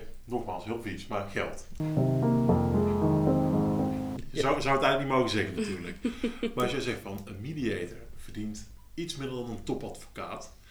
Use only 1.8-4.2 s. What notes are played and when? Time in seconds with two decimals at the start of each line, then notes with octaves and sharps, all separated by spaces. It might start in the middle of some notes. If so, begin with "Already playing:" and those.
Already playing: D#3
1.97 C3
2.22 A#3
2.49 F2
2.74 G#3
3.02 D#3
3.27 C4
3.53 G#2
3.79 C4